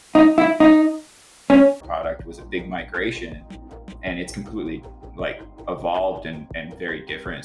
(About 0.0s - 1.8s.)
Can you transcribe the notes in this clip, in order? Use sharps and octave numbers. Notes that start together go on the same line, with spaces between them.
D#4
E4
D#4
C#4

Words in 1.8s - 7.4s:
product was a big migration and it's completely like evolved and, and very different.